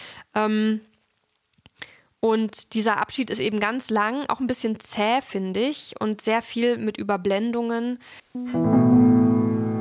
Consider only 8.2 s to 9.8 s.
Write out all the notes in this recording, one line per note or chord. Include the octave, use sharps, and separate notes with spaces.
B3
E3 B3
A2
B2 B3
A2 B3